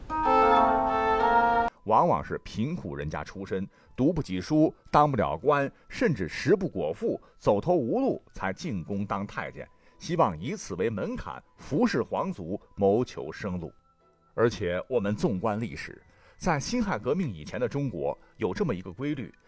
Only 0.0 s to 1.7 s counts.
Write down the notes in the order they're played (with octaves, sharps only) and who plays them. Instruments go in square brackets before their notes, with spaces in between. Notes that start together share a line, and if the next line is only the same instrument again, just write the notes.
[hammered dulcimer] D#4
[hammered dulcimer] C4 [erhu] A4
[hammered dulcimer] A#3
A3
[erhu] A4
[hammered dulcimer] A#3 [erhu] A#4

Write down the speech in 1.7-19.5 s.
往往是贫苦人家出身，读不起书，当不了官，甚至食不果腹，走投无路才进宫当太监，希望以此为门槛，服侍皇族，谋求生路。而且，我们纵观历史。在辛亥革命以前的中国，有这么一个规律：